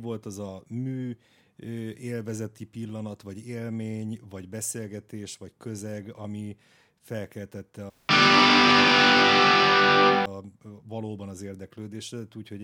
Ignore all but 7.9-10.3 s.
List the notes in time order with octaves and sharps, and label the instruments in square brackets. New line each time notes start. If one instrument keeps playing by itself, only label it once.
[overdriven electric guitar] G3 B3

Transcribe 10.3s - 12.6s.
a, valóban az érdeklődéset, úgyhogy